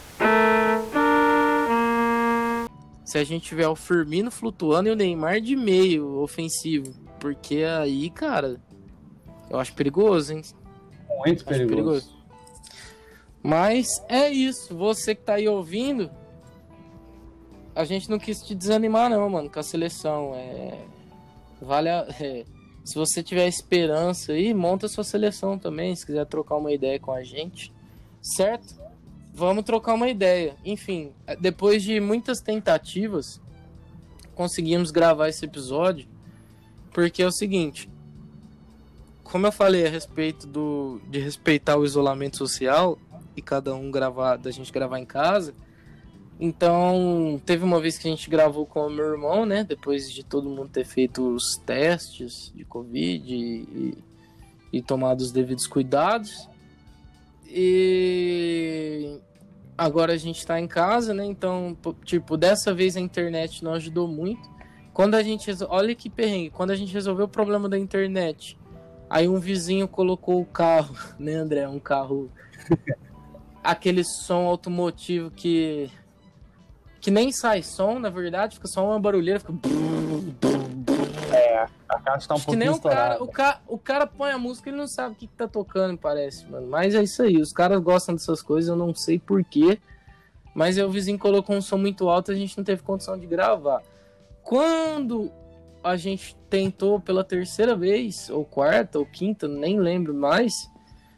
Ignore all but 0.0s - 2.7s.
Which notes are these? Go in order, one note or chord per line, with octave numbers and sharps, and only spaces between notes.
A3 A#4
D4 A#4
A#3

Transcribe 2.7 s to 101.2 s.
Se a gente tiver o Firmino flutuando e o Neymar de meio ofensivo. Porque aí, cara, eu acho perigoso, hein? Muito Acho perigoso. Mas é isso. Você que tá aí ouvindo, a gente não quis te desanimar, não, mano, com a seleção. É. Vale a. é, se você tiver esperança aí, monta sua seleção também. Se quiser trocar uma ideia com a gente, certo? Vamos trocar uma ideia. Enfim, depois de muitas tentativas, conseguimos gravar esse episódio. Porque é o seguinte, como eu falei a respeito do de respeitar o isolamento social e cada um gravar, da gente gravar em casa. Então, teve uma vez que a gente gravou com o meu irmão, né, depois de todo mundo ter feito os testes de covid e, e tomado os devidos cuidados. E agora a gente tá em casa, né? Então, tipo, dessa vez a internet não ajudou muito. Quando a gente. Olha que perrengue. Quando a gente resolveu o problema da internet, aí um vizinho colocou o carro, né, André? Um carro. aquele som automotivo que. Que nem sai som, na verdade, fica só uma barulheira, fica. A caixa tá um Acho que nem pouquinho o cara, o cara. O cara põe a música e ele não sabe o que, que tá tocando, parece, mano. Mas é isso aí. Os caras gostam dessas coisas, eu não sei porquê. Mas aí o vizinho colocou um som muito alto a gente não teve condição de gravar. Quando a gente tentou pela terceira vez, ou quarta, ou quinta, nem lembro mais,